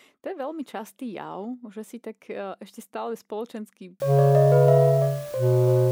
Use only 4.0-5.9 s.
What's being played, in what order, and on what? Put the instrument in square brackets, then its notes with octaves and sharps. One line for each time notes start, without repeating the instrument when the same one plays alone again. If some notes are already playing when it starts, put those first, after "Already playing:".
[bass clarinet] C#3 [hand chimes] C#5
[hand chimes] D5
D#5
B4
E5
D5
[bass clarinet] B2 [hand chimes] C5
[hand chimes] C5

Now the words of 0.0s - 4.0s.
to je veľmi častý jav, že si tak e, ešte stále spoločensky